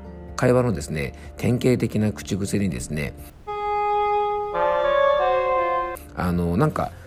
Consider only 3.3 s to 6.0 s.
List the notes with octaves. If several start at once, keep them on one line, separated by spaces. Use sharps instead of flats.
G#4
F3 D5
C#5
F#4 C5
F4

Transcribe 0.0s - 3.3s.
会話のですね典型的な口癖にですね